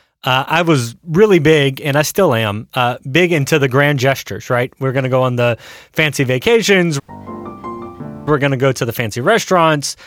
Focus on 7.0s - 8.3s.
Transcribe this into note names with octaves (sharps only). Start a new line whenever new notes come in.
G1 A#5
G2 F3 A3 C6
C2 D6
A#2 F3 C6
F2 D6
D3 A3